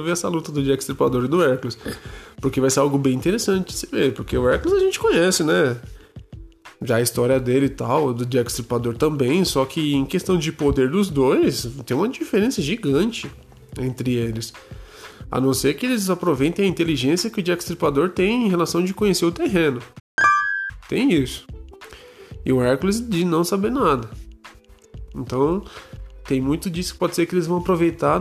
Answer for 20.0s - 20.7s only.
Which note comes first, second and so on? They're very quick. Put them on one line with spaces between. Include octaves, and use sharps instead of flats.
G6 G#6 D6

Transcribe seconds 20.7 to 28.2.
Tem isso e o Hércules de não saber nada. Então, tem muito disso que pode ser que eles vão aproveitar,